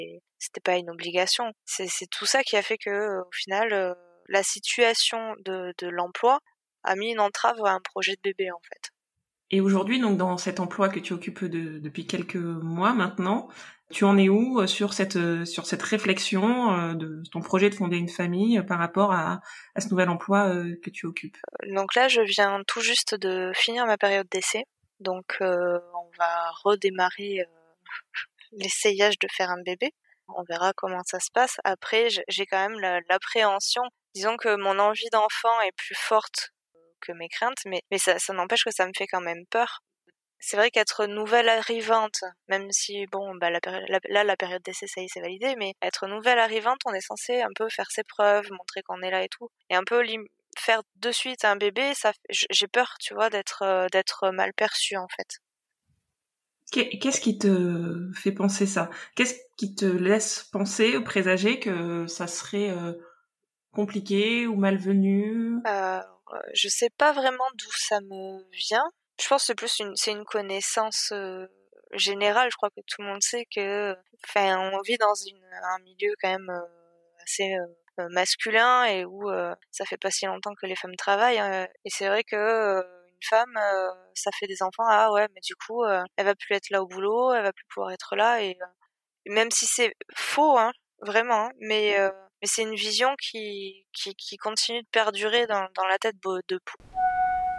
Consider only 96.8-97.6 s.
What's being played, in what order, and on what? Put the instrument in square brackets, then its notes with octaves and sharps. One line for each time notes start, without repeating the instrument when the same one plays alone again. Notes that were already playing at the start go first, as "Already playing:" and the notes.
[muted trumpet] F#5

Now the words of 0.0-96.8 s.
c'était pas une obligation. C'est, tout ça qui a fait que, au final, la situation de, de l'emploi a mis une entrave à un projet de bébé en fait. Et aujourd'hui, donc dans cet emploi que tu occupes de, depuis quelques mois maintenant, tu en es où euh, sur cette euh, sur cette réflexion euh, de ton projet de fonder une famille par rapport à, à ce nouvel emploi que tu occupes? Donc là, je viens tout juste de finir ma période d'essai, donc euh, on va redémarrer euh, l'essayage de faire un bébé. On verra comment ça se passe. Après, j'ai quand même l'appréhension disons que mon envie d'enfant est plus forte que mes craintes, mais, mais ça, ça n'empêche que ça me fait quand même peur. C'est vrai qu'être nouvelle arrivante, même si bon, bah la, là la période d'essai ça y est c'est validé, mais être nouvelle arrivante, on est censé un peu faire ses preuves, montrer qu'on est là et tout, et un peu faire de suite un bébé, ça, j'ai peur, tu vois, d'être euh, mal perçue en fait. Qu'est-ce qui te fait penser ça? Qu'est-ce qui te laisse penser ou présager que ça serait euh, compliqué ou malvenu? Euh, Je sais pas vraiment d'où ça me vient. Je pense que c'est plus une, c'est une connaissance euh, générale. Je crois que tout le monde sait que, enfin, on vit dans une, un milieu quand même euh, assez euh, masculin et où ça fait pas si longtemps que les femmes travaillent. Hein. et c'est vrai que une femme, ça fait des enfants. Ah ouais, mais du coup, elle va plus être là au boulot, elle va plus pouvoir être là. Et même si c'est faux, hein, vraiment, hein, mais mais c'est une vision qui, qui, continue de perdurer dans, dans la tête de, de,